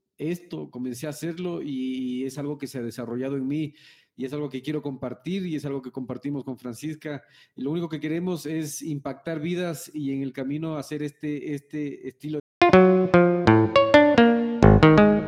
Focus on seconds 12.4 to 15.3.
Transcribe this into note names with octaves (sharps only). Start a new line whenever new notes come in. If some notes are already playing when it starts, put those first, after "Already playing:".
F4
F#3
F3
A2
C#5
D4
A#3
G#1
D#3
G#3